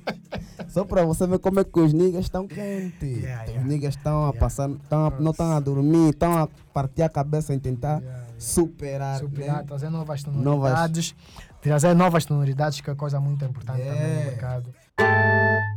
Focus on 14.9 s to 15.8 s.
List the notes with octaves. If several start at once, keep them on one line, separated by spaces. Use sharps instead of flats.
G#2 G#3 A3 G4 A5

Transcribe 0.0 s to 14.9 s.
Só pra você ver como é que os niggas estão quentes. Yeah, Os yeah. niggas estão a Yeah. passar, tão a- não estão a dormir, estão a partir a cabeça em tentar superar. Superar, né? trazer novas tonalidades. Trazer novas tonalidades, que é coisa muito importante também no mercado.